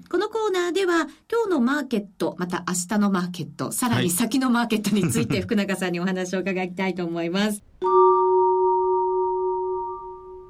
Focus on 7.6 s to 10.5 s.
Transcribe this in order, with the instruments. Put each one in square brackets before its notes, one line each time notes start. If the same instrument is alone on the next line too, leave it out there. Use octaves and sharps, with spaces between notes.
[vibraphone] F#4 A#5 D6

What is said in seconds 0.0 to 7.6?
このコーナーでは、今日のマーケット、また明日のマーケット、さらに先のマーケットについて、福永さんにお話を伺いたいと思います。